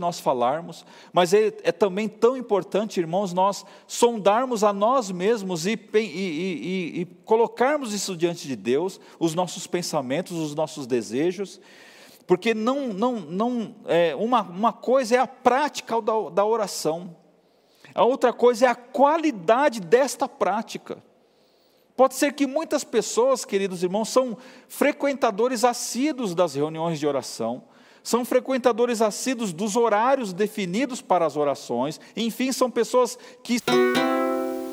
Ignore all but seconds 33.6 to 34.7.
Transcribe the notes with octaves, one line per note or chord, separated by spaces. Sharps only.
B3 F#4
C4 E4